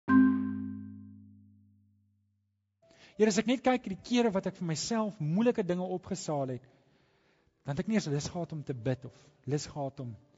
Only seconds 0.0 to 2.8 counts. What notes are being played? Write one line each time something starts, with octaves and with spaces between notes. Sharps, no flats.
G2 G#3 C4 C6 G6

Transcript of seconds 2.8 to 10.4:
Here, as ek net kyk die kere wat ek vir myself moeilike dinge opgesaal het, dan het ek nie eens lus gehad om te bid of lus gehad om